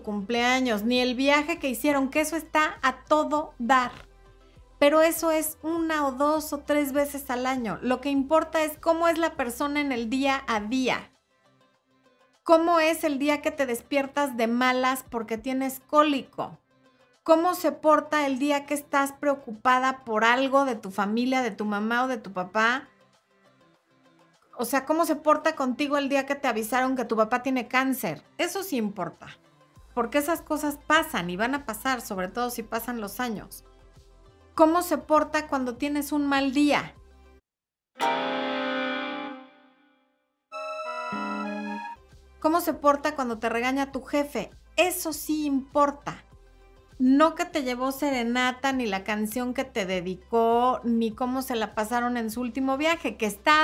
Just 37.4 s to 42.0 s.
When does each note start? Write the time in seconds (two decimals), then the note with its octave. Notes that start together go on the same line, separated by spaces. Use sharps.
38.01 C4 D4 G4 G#4 A#4 E5
40.52 C#4 D#5 E6
40.85 B3 F5 B5
41.12 G#3 C4 D4
41.44 D#5 G#5
41.65 A5 A#5